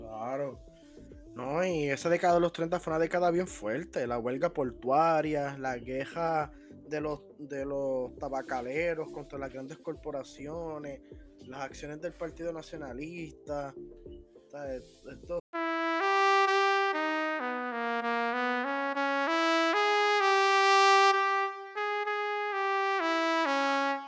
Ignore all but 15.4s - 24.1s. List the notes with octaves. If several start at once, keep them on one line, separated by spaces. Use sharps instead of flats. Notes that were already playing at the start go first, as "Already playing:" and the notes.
E4
G4
G4
D#4
B3
A#3
A#3
B3
C#4
C#4
E4
G#4
G4
G4
G#4
G#4
G4
E4
C#4